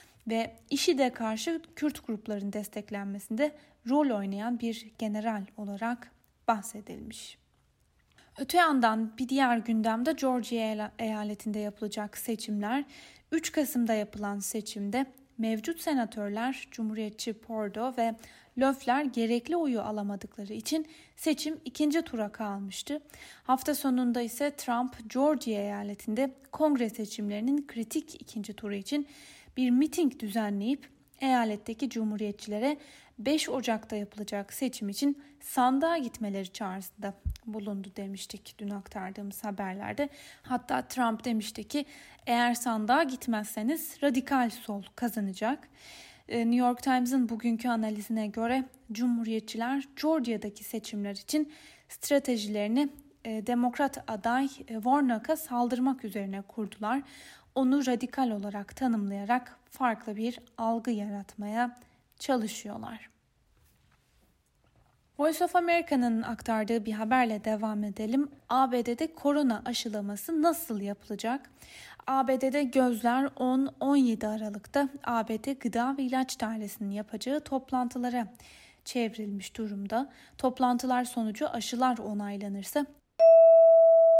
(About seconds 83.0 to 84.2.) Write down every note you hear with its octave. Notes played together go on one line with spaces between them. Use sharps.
E5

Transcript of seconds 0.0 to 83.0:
ve IŞİD'e karşı Kürt grupların desteklenmesinde rol oynayan bir general olarak bahsedilmiş. Öte yandan bir diğer gündemde Georgia eyaletinde yapılacak seçimler 3 Kasım'da yapılan seçimde mevcut senatörler Cumhuriyetçi Pordo ve Löfler gerekli oyu alamadıkları için seçim ikinci tura kalmıştı. Hafta sonunda ise Trump Georgia eyaletinde kongre seçimlerinin kritik ikinci turu için bir miting düzenleyip eyaletteki cumhuriyetçilere 5 Ocak'ta yapılacak seçim için sandığa gitmeleri çağrısında bulundu demiştik dün aktardığımız haberlerde. Hatta Trump demişti ki eğer sandığa gitmezseniz radikal sol kazanacak. Ee, New York Times'ın bugünkü analizine göre Cumhuriyetçiler Georgia'daki seçimler için stratejilerini e, demokrat aday e, Warnock'a saldırmak üzerine kurdular. Onu radikal olarak tanımlayarak farklı bir algı yaratmaya çalışıyorlar. Voice of America'nın aktardığı bir haberle devam edelim. ABD'de korona aşılaması nasıl yapılacak? ABD'de gözler 10-17 Aralık'ta ABD Gıda ve İlaç Dairesi'nin yapacağı toplantılara çevrilmiş durumda. Toplantılar sonucu aşılar onaylanırsa